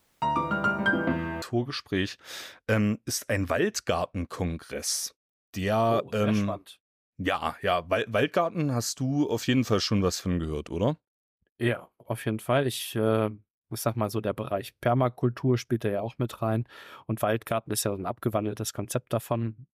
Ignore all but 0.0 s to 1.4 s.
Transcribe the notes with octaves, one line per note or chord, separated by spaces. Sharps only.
D2 A#5
E3 D6
G3 F6
G3 F6
G3
G6
E3
E2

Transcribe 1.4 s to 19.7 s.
Vorgespräch, ähm, ist ein Waldgartenkongress. Der, oh, ähm, spannend. ja, ja, Wal Waldgarten hast du auf jeden Fall schon was von gehört, oder? Ja, auf jeden Fall. Ich, äh, ich sag mal so, der Bereich Permakultur spielt da ja auch mit rein und Waldgarten ist ja ein abgewandeltes Konzept davon.